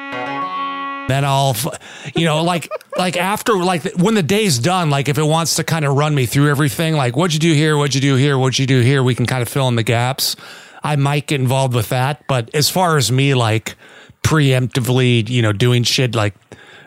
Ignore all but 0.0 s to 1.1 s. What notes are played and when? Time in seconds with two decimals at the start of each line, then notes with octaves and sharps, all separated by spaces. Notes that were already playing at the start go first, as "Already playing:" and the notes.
Already playing: C#4
0.12 B2
0.26 C#3
0.41 F#3
0.56 C#4